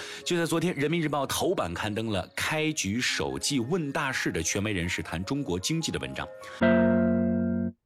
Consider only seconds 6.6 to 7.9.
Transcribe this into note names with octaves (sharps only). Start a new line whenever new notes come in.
F#2 A#3 F4 C5 E5